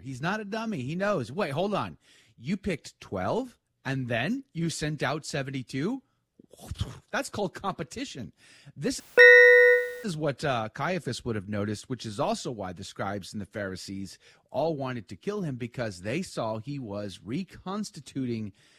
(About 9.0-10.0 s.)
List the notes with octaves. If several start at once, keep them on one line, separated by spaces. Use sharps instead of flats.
B4 A#6 B6